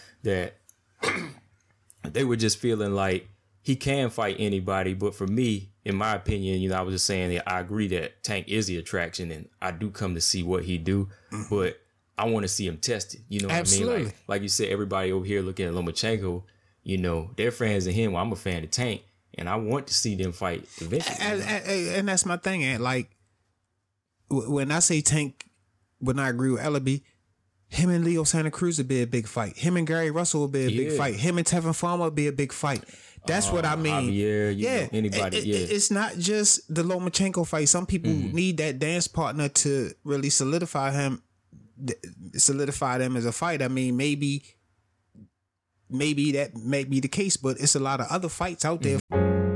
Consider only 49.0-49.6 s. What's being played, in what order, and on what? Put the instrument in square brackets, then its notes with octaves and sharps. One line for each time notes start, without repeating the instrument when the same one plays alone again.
[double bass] F#2 [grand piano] F3 G#3 C#4 G#4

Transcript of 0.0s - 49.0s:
that they were just feeling like he he can fight anybody. But for me, in my opinion, you know, I was just saying that I agree that Tank is the attraction, and I do come to see what he do, but I want to see him tested. You know what I mean? Like, like you said, everybody over here looking at Lomachenko, you know, they're fans of him. Well, I'm a fan of Tank, and I want to see them fight eventually. and, and, and that's my thing. And like when I say Tank, when I agree with Ellerbe, him and Leo Santa Cruz would be a big fight. Him and Gary Russell would be a big fight. Him and Tevin Farmer would be a big fight. That's what I uh, mean. Javier, you know, anybody, It- it- yeah. It's not just the Lomachenko fight. Some people mm-hmm. need that dance partner to really solidify him, solidify them as a fight. I mean, maybe. Maybe that may be the case, but it's a lot of other fights out there